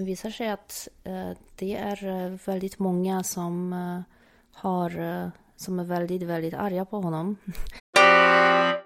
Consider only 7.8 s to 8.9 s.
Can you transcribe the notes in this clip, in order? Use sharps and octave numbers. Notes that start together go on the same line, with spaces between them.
F3 C4 F#4 G4 D5 B5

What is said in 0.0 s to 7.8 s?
visar sig att uh, det är väldigt många som har som är väldigt, väldigt arga på honom.